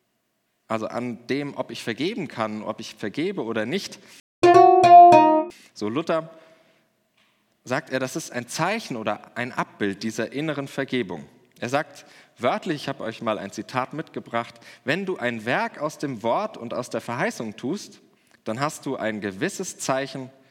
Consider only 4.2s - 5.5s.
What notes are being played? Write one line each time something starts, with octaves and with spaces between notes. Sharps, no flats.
F4
F#4
F4
D#4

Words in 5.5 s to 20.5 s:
So Luther sagt er, das ist ein Zeichen oder ein Abbild dieser inneren Vergebung. Er sagt wörtlich, ich habe euch mal ein Zitat mitgebracht, wenn du ein Werk aus dem Wort und aus der Verheißung tust, dann hast du ein gewisses Zeichen,